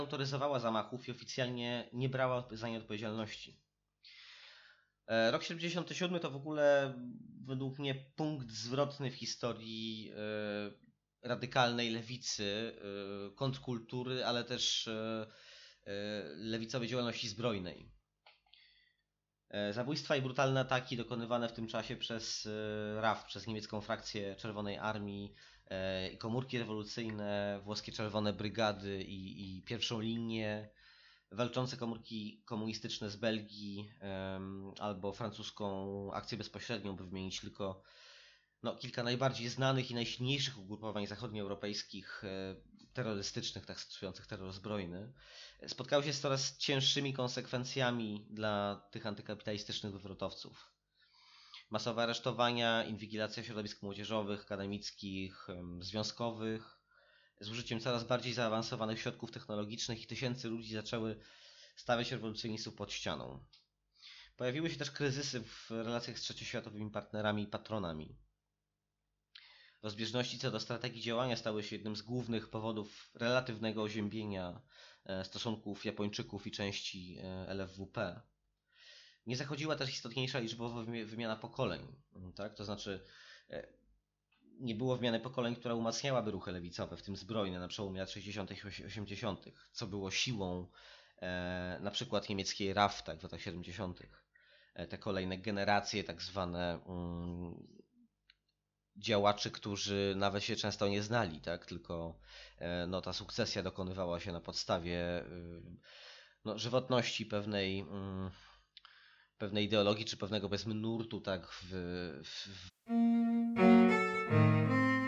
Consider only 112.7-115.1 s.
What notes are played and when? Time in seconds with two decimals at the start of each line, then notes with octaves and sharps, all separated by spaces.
112.87 A#3
113.56 F#3 A#3
113.89 A4
114.28 A2 D#3
114.68 C4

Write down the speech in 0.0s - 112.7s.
autoryzowała zamachów i oficjalnie nie brała za nie odpowiedzialności. E, rok 77 to w ogóle według mnie punkt zwrotny w historii radykalnej lewicy, y, kontrkultury, ale też y, y, lewicowej działalności zbrojnej. E, zabójstwa i brutalne ataki dokonywane w tym czasie przez RAF, przez niemiecką frakcję Czerwonej Armii, e, komórki rewolucyjne, włoskie Czerwone Brygady i, i pierwszą linię, walczące komórki komunistyczne z Belgii albo francuską akcję bezpośrednią, by wymienić tylko no, kilka najbardziej znanych i najsilniejszych ugrupowań zachodnioeuropejskich e, terrorystycznych, tak stosujących terror zbrojny, spotkały się z coraz cięższymi konsekwencjami dla tych antykapitalistycznych wywrotowców. Masowe aresztowania, inwigilacja środowisk młodzieżowych, akademickich, związkowych, z użyciem coraz bardziej zaawansowanych środków technologicznych i tysięcy ludzi zaczęły stawiać rewolucjonistów pod ścianą. Pojawiły się też kryzysy w relacjach z trzecioświatowymi partnerami i patronami. Rozbieżności co do strategii działania stały się jednym z głównych powodów relatywnego oziębienia e, stosunków Japończyków i części e, LFWP. Nie zachodziła też istotniejsza liczbowa wymiana pokoleń, tak? to znaczy e, nie było wymiany pokoleń, która umacniałaby ruchy lewicowe, w tym zbrojne, na przełomie lat 60. i 80., co było siłą na przykład niemieckiej RAF tak, w latach 70. Te kolejne generacje, tak zwane mm, działaczy, którzy nawet się często nie znali, tak? Tylko e, no, ta sukcesja dokonywała się na podstawie y, no, żywotności pewnej, mm, pewnej ideologii, czy pewnego powiedzmy nurtu, tak? W, w,